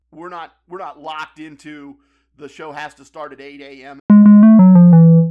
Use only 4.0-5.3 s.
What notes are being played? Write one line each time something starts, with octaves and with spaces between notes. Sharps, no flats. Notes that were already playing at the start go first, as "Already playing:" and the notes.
G#3
G#3
A3
F#3
F3
E3